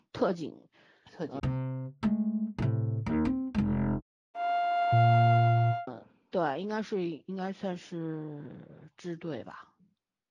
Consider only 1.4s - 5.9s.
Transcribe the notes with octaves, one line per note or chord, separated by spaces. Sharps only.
C3
G#3 A3
A2 C3
D#2
C4
F1 G#3
F5
A#2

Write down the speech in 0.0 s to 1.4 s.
特警，特警。